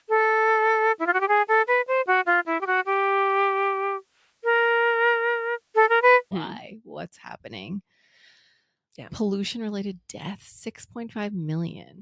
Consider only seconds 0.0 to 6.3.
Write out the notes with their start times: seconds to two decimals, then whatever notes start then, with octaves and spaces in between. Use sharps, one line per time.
0.09 A4
0.99 E4
1.07 F4
1.13 F#4
1.20 G4
1.28 G#4
1.48 A4
1.67 B4
1.88 C5
2.07 F#4
2.26 F4
2.46 E4
2.61 G4
2.67 F#4
2.86 G4
4.44 A#4
5.75 A4
5.89 A#4
6.02 B4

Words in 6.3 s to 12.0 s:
why? What's happening? Yeah. Pollution related deaths, 6.5 million.